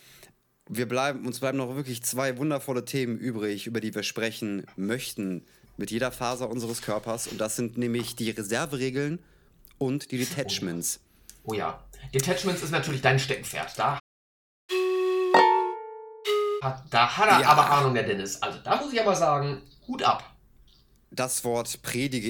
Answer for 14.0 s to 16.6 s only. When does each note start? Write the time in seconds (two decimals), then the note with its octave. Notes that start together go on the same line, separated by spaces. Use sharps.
14.70 F#4
15.34 A4 A#4 A#5
16.26 G#4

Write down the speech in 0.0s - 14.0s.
Wir bleiben, uns bleiben noch wirklich zwei wundervolle Themen übrig, über die wir sprechen möchten mit jeder Faser unseres Körpers. Und das sind nämlich die Reserveregeln und die Detachments. Oh, oh ja. Detachments ist natürlich dein Steckenpferd. Da